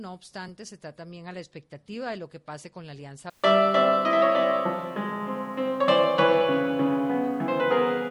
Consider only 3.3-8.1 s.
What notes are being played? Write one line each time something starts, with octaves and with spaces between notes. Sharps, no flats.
G3 D5 E5
C4 D5 E5
E4 D#5
E5
C#5 D#5
C4 D5 E5
F3
G#3
C4
C4
C#5
E3 C5 D5
E3 B4 C#5
C#3
C#3
B3
E3
C5
B4
B3 G#4 A#4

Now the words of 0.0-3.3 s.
No obstante, se está también a la expectativa de lo que pase con la Alianza